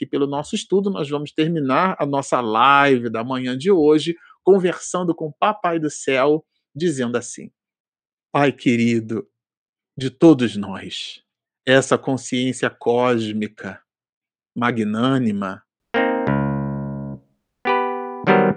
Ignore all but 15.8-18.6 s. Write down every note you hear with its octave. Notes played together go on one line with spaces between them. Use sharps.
A#3 C4 D#4
C#2
B3 G4 B4
D#3 F#3 G3 B3 A#4 C5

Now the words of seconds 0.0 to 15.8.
pelo nosso estudo, nós vamos terminar a nossa live da manhã de hoje conversando com o Papai do Céu, dizendo assim: Pai querido de todos nós, essa consciência cósmica, magnânima,